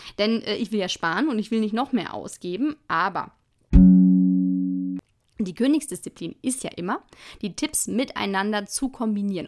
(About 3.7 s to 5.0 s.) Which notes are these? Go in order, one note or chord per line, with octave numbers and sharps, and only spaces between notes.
F#3 C#4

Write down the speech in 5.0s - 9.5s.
die Königsdisziplin ist ja immer, die Tipps miteinander zu kombinieren.